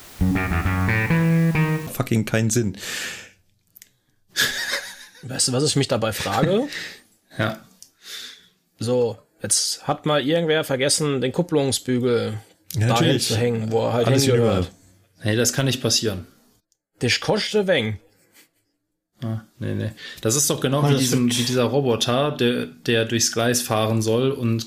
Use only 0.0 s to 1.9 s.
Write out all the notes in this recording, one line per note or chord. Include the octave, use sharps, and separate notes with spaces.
F#2
F#2
E2
F#2
A2
E3
D#3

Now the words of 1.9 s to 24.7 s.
fucking keinen Sinn. Weißt du, was ich mich dabei frage? ja. So, jetzt hat mal irgendwer vergessen, den Kupplungsbügel ja, dahin zu hängen, wo er halt Alles hingehört. Nee, das kann nicht passieren. Das kostet weng. Ah, nee, nee. Das ist doch genau wie, diesem, wie dieser Roboter, der, der durchs Gleis fahren soll und